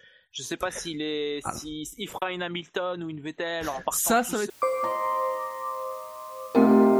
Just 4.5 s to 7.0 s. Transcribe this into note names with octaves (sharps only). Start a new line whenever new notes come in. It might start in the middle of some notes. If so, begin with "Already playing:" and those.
C5 D6
D#5 A#5 C6
C3 A3 C4 D#4 F4 A#4